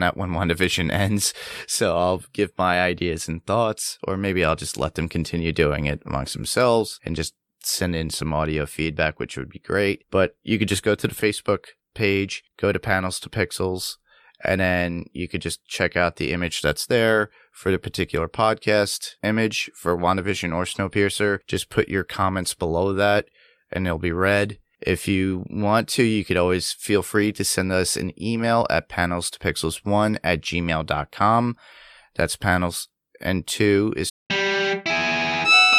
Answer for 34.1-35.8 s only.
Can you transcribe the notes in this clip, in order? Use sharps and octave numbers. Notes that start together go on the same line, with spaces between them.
G3
E4 G#4
F#5 E6